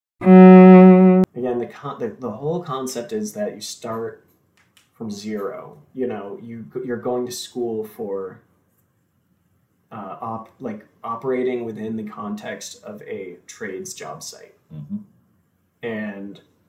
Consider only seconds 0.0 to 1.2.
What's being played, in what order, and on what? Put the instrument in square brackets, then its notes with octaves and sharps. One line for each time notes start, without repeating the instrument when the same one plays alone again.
[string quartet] F#3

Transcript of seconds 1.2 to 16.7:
Again, the, con- the the whole concept is that you start from zero. You know, you you're going to school for uh, op like operating within the context of a trades job site, hmm and